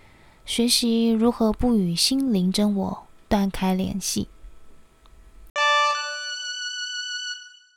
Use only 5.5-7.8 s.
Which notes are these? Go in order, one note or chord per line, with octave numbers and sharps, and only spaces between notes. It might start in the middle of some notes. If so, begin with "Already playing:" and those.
D5 A5 D6
F#6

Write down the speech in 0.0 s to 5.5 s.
学习如何不与心灵真我断开联系。